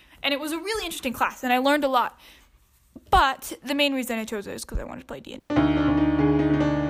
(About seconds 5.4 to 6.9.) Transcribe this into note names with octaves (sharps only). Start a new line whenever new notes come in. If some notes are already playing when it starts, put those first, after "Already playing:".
D4
D2 D#4
D4
D2
D#4
D3 G#4
D#4
D3 D#4
D4